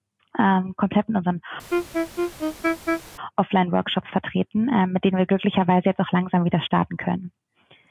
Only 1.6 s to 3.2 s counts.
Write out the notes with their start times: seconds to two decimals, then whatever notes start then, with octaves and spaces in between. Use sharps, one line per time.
1.72 F4
1.95 E4
2.18 F4
2.41 D#4
2.64 E4
2.88 E4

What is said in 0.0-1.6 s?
ähm, komplett in unseren